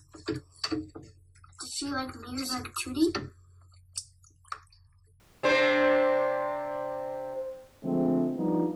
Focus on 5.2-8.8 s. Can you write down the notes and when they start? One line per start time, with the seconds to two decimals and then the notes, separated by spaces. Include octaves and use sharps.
5.43 C3 D4 C5
7.83 D3 F3 G#3 A3 C4
8.36 F3 G3 B3 D4 D#4 F4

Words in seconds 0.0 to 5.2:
Does she like leaders like Trudy?